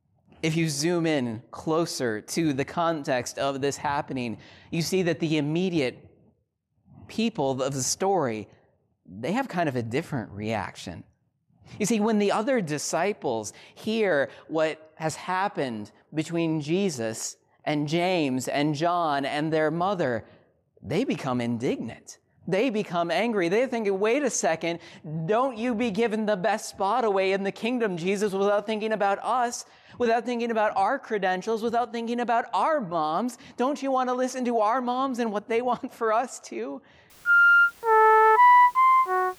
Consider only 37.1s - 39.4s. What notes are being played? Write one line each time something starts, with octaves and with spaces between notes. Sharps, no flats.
F6
A4
B5
C6
F#4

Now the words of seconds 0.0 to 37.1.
If you zoom in closer to the context of this happening, you see that the immediate people of the story, they have kind of a different reaction. You see, when the other disciples hear what has happened between Jesus and James and John and their mother, they become indignant. They become angry. They're thinking, wait a second, don't you be given the best spot away in the kingdom, Jesus, without thinking about us, without thinking about our credentials, without thinking about our moms. Don't you want to listen to our moms and what they want for us too?